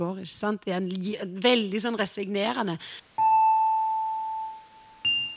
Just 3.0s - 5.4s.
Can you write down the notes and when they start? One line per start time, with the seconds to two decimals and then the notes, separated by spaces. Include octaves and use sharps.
3.18 A5
5.05 F7